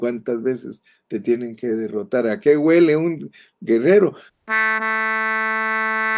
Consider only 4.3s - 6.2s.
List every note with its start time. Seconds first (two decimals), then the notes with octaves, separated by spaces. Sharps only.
4.50 A3
4.80 A3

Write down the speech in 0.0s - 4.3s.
¿Cuántas veces te tienen que derrotar? ¿A qué huele un guerrero?